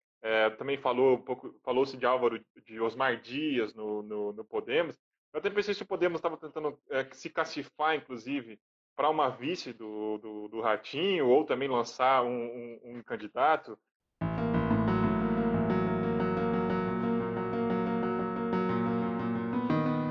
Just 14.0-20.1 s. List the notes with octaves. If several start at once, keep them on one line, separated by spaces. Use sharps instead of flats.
A1
A#3
A1
A2
F#3
A2
A#3
A#3
A1
F#3
A#3
A#3
F#3
A#3
F#3
F#3
A#2
A#3
A#2
F#3
A#3
F#3
A#3
F#3
F#3
A#3
F#3
A#2
A#3
A#2
A#2
A#2
B3
D#3
B3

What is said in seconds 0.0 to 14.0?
é, também falou um pouco, falou-se de Álvaro, de Osmar Dias no, no, no Podemos. Eu até pensei se o Podemos estava tentando é, se cacifar, inclusive, para uma vice do, do, do Ratinho, ou também lançar um, um, um candidato,